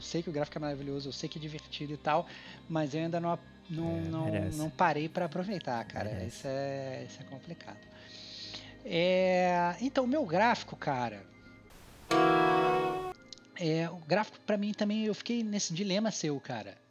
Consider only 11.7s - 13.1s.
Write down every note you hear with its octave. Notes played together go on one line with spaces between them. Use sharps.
D3 E3 A#3 E4 F#4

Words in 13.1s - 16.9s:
é, o gráfico para mim também eu fiquei nesse dilema seu, cara.